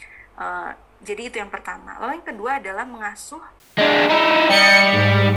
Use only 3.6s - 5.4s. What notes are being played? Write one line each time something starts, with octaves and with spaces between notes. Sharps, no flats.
G#3 D4
D#4 E4
G3 D#5 C#7
G#2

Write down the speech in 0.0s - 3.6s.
Uh, jadi itu yang pertama. Lalu yang kedua adalah mengasuh